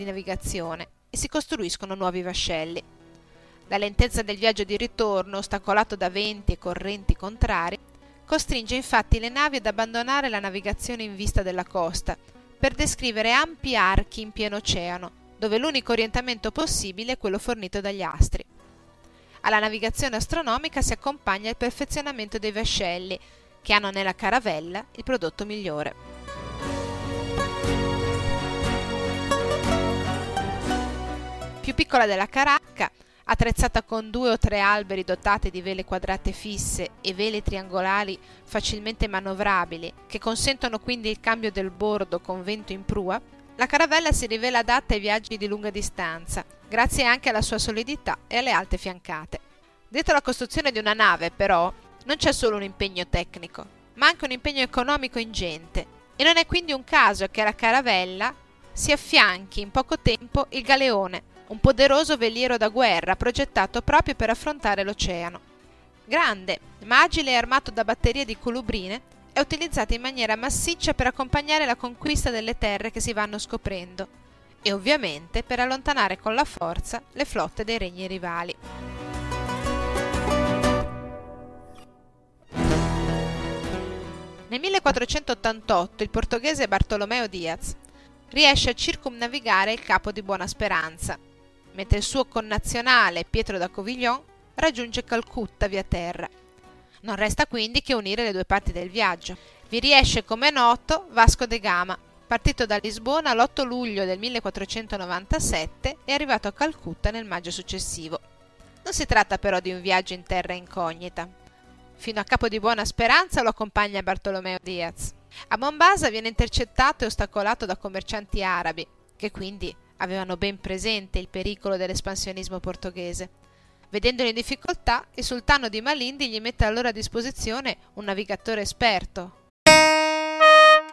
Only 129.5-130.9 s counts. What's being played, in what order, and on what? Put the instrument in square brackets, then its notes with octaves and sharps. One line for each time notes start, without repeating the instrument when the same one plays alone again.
[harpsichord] D#4
[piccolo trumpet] D#5